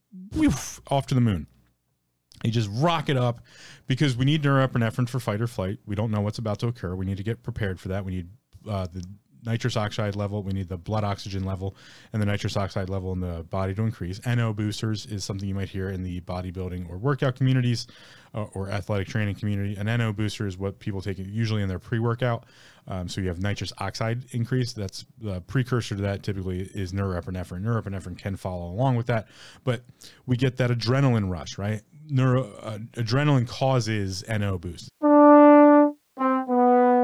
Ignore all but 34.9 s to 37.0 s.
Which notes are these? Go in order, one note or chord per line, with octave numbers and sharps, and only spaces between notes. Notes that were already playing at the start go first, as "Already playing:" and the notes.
D4
C4
B3